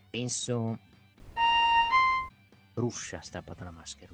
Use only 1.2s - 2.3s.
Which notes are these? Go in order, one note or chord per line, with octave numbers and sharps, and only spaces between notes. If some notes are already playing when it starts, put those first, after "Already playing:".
A#5
C6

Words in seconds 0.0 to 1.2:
Penso